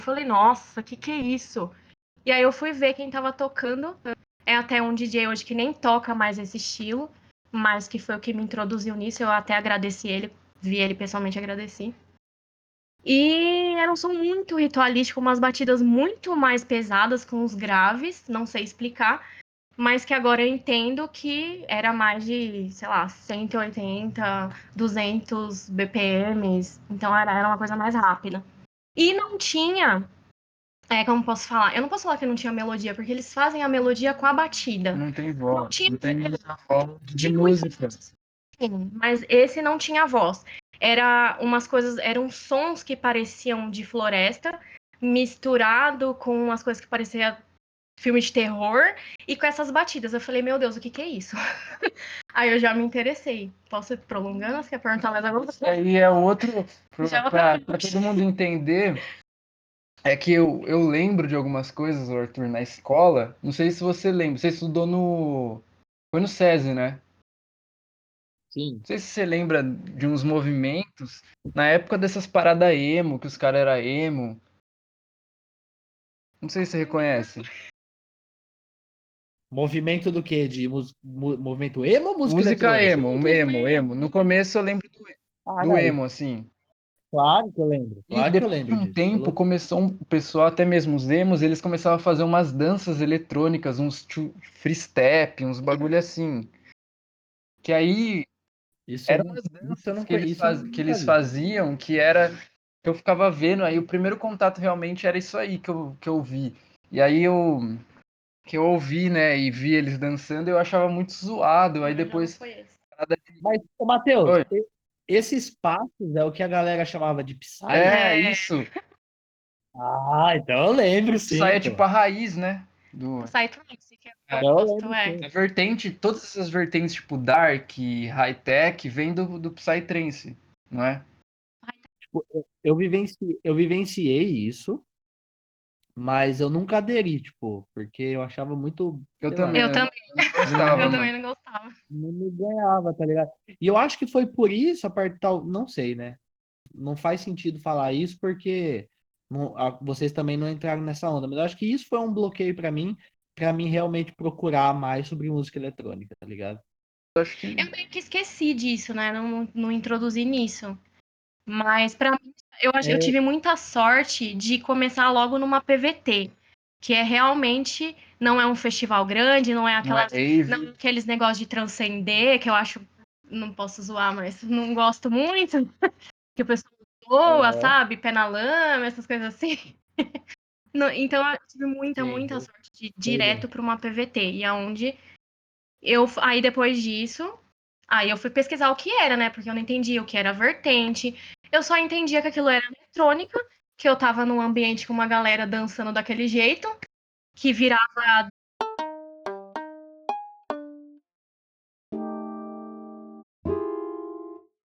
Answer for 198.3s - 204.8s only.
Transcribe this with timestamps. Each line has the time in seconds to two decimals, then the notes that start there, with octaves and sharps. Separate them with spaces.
198.61 A4
198.79 D#4
199.26 G3
199.56 D#4
200.09 G#5
200.50 D4
201.92 A3 D#4 G4
203.45 E4 F4 G4 G#4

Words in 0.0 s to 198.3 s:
falei, nossa, que que é isso? E aí eu fui ver quem tava tocando. É até um DJ hoje que nem toca mais esse estilo, mas que foi o que me introduziu nisso. Eu até agradeci ele, vi ele pessoalmente agradeci. E era um som muito ritualístico, umas batidas muito mais pesadas, com os graves, não sei explicar, mas que agora eu entendo que era mais de, sei lá, 180, 200 BPMs, então era, era uma coisa mais rápida. E não tinha, é, como posso falar? Eu não posso falar que não tinha melodia, porque eles fazem a melodia com a batida. Não tem voz, não, tinha, não tem voz de música. Sim, mas esse não tinha voz era umas coisas, eram sons que pareciam de floresta, misturado com umas coisas que pareciam filme de terror e com essas batidas. Eu falei, meu Deus, o que, que é isso? Aí eu já me interessei. Posso ir prolongando? Você quer perguntar mais alguma coisa? Aí é outro. Para todo mundo entender, é que eu, eu lembro de algumas coisas, Arthur, na escola. Não sei se você lembra. Você estudou no. Foi no SESI, né? Sim. Não sei se você lembra de uns movimentos na época dessas paradas emo, que os caras eram emo. Não sei se você reconhece. Movimento do que? De movimento emo ou música Música emo, emo, emo. No começo eu lembro do, ah, do emo, assim. Claro que eu lembro. Claro e depois de um tempo começou o pessoal, até mesmo os emos, eles começavam a fazer umas danças eletrônicas, uns free step, uns bagulho assim. Que aí isso eram as danças que, eles, faz, que eles faziam, que era. Que eu ficava vendo, aí o primeiro contato realmente era isso aí que eu, que eu vi. E aí eu. Que eu ouvi, né, e vi eles dançando, eu achava muito zoado. Aí depois. Mas, ô, Matheus, esses passos é o que a galera chamava de Psy. É, isso. Ah, então eu lembro, sim. Psy é tipo a raiz, né? do Psytrance, que é, gosto, é. A vertente, todas essas vertentes, tipo Dark, High-Tech, vem do, do Psytrance, não é? Tipo, eu, vivenci, eu vivenciei isso, mas eu nunca aderi, tipo, porque eu achava muito. Eu também. Lá, eu, também. Gostava, eu também não gostava. Não me ganhava, tá ligado? E eu acho que foi por isso, a parte tal. Não sei, né? Não faz sentido falar isso, porque não, vocês também não entraram nessa onda, mas eu acho que isso foi um bloqueio para mim, para mim realmente procurar mais sobre música eletrônica, tá ligado? Eu, acho que... eu meio que esqueci disso, né? Não, não introduzi nisso. Mas para mim, eu, é... eu tive muita sorte de começar logo numa PVT, que é realmente não é um festival grande, não é aquelas, não é não, aqueles negócios de transcender, que eu acho, não posso zoar, mas não gosto muito. que o pessoal boa, é. sabe? Pé na lama, essas coisas assim. então eu tive muita, muita sorte de ir direto para uma PVT. E aonde eu. Aí depois disso, aí eu fui pesquisar o que era, né? Porque eu não entendia o que era vertente. Eu só entendia que aquilo era eletrônica, que eu tava num ambiente com uma galera dançando daquele jeito, que virava